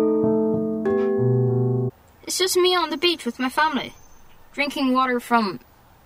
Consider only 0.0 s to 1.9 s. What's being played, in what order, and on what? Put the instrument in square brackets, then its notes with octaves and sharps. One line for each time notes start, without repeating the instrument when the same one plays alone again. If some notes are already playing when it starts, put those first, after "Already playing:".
Already playing: [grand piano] A3 D#4 [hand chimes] A4
[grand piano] A3
A3
[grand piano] B3 [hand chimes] G4
[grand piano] B2
B2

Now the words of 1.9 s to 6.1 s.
It's just me on the beach with my family. Drinking water from.